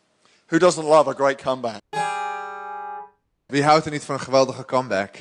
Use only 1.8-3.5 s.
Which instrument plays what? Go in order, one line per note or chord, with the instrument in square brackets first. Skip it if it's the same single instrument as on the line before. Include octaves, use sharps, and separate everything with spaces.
[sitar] G3 G#4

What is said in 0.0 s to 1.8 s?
Who doesn't love a great comeback?